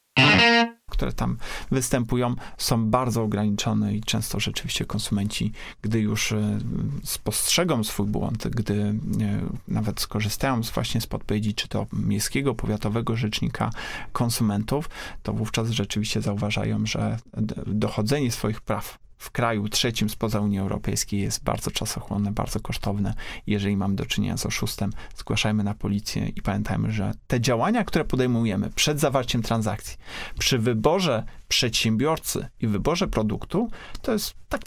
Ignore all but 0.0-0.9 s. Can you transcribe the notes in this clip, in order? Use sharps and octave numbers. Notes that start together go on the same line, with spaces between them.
C3
D3
G#3
F#2
A#3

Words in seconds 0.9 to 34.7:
które tam występują, są bardzo ograniczone i często rzeczywiście konsumenci, gdy już e, spostrzegą swój błąd, gdy e, nawet skorzystają właśnie z podpowiedzi, czy to miejskiego, powiatowego rzecznika konsumentów, to wówczas rzeczywiście zauważają, że dochodzenie swoich praw w kraju trzecim spoza Unii Europejskiej jest bardzo czasochłonne, bardzo kosztowne. Jeżeli mamy do czynienia z oszustem, zgłaszajmy na policję i pamiętajmy, że te działania, które podejmujemy przed zawarciem transakcji, przy wyborze przedsiębiorcy i wyborze produktu, to jest tak